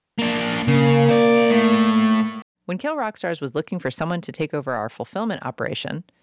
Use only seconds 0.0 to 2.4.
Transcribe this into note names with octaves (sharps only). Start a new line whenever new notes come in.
A#3 D4
C#3 A#3
C5 D5
A2